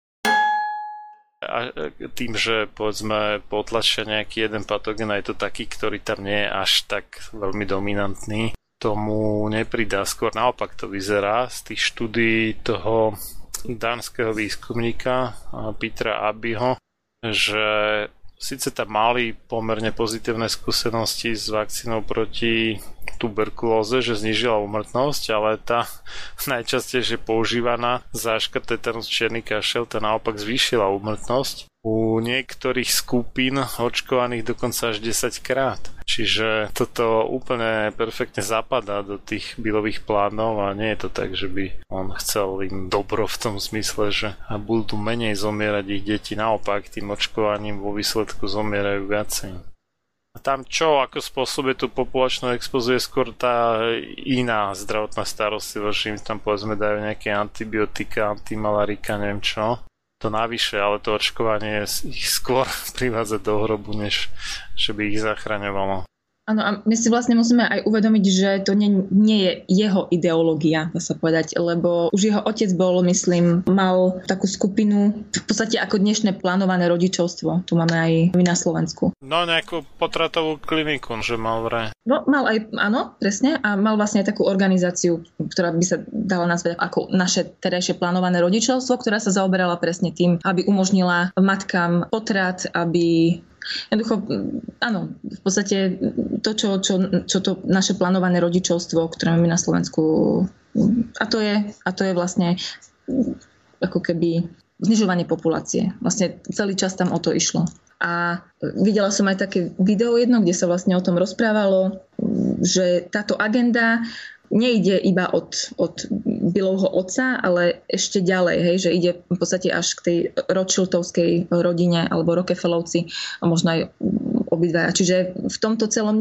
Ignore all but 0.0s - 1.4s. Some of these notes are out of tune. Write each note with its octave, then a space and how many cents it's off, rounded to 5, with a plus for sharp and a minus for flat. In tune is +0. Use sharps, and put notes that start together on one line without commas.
G#5 +25